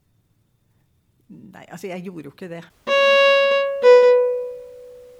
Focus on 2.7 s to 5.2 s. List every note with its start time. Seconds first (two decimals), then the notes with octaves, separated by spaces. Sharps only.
2.88 C#5
3.83 B4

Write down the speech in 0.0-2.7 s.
Nei, altså jeg gjorde jo ikke det.